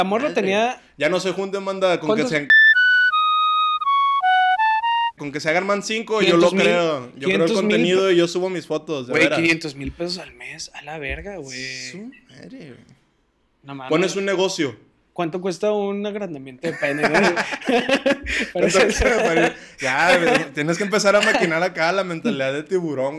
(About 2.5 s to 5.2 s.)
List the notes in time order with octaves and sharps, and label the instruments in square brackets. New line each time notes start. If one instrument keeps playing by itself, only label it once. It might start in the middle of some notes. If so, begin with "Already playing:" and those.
Already playing: [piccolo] A6
F#6
D#6
D#6
C#6
F#5
A5
A#5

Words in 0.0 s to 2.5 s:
morra Madre. tenía. Ya no se junten, manda, con que, se,